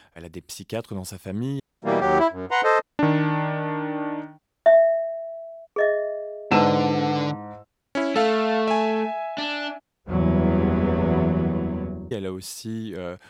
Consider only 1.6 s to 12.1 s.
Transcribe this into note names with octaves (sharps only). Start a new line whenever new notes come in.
B2 E3 G3 A#3
D#2 F#3 G4
E4
F#2
B4 F#5 A#5 C6
A4 C5 D#5
D#3 D4
E5
G#4 D#5 E5
G#2 D3 E4 B4 F#5 A5 E6 E7
C#4 E4
A3 A4 F5
E5 G#5
D4
F#1 E2 E3 F#3 G3 B3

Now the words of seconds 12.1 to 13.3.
Elle a aussi euh,